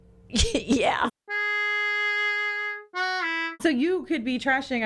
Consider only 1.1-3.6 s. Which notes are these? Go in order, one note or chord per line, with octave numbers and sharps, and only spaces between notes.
G#4
F#4
E4